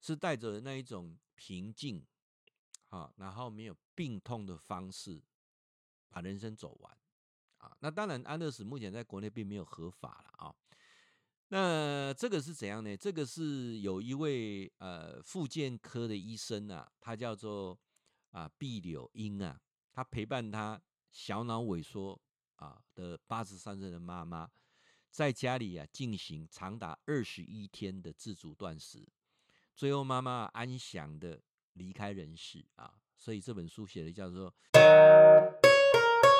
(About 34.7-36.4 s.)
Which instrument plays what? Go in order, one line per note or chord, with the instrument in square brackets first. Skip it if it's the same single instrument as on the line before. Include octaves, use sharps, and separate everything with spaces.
[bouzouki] D#3 F#3
C#5
A#4
C#5